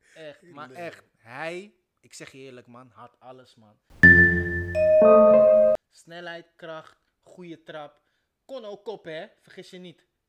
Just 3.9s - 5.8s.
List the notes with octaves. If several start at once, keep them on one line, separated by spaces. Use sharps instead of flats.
F2 A6
D#5
A3 C5 D#6
C5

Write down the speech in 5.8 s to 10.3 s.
Snelheid, kracht, goede trap. Kon ook koppen, hè? Vergis je niet.